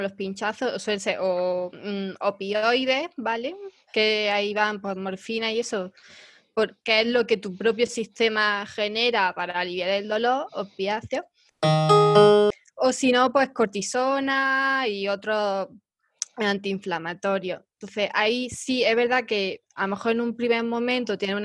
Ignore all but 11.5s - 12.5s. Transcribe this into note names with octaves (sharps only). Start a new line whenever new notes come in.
D#3
G#4
G#3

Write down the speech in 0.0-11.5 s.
o los pinchazos suelen ser o mm, opioides, ¿vale? Que ahí van por morfina y eso, porque es lo que tu propio sistema genera para aliviar el dolor, opiáceos.